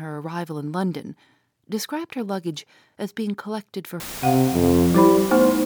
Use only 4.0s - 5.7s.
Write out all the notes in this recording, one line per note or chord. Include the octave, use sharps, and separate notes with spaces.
C3 F5 F#5
F2
G3 E4 C5 B5
A3 B3 D#4 C5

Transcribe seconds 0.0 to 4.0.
her arrival in London described her luggage as being collected for